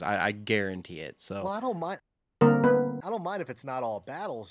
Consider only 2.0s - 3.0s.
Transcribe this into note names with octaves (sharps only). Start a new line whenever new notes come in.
D3 G3 A#3 C4 A#4
B3 B4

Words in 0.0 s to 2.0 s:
I, I guarantee it. So Well, I don't mind.